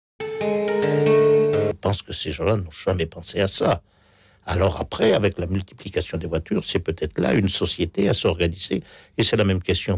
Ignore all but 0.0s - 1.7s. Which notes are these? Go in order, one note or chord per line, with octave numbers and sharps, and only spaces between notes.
A4
G#3
A#4
D3
A3
G#2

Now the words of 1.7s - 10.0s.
pense que ces gens-là n'ont jamais pensé à ça. Alors après, avec la multiplication des voitures, c'est peut-être là une société à s'organiser. Et c'est la même question